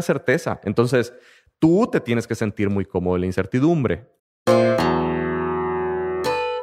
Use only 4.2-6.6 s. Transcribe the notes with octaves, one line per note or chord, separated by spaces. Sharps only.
A#2 G#3 E4 C5
E2 A2 F#3
A4 B4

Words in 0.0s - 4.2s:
certeza. Entonces, tú te tienes que sentir muy cómodo en la incertidumbre.